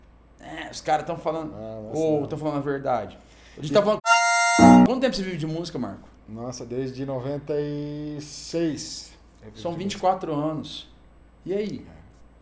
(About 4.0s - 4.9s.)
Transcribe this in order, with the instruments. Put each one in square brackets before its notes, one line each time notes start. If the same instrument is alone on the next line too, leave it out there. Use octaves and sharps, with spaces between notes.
[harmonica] F5 A#5
[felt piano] B1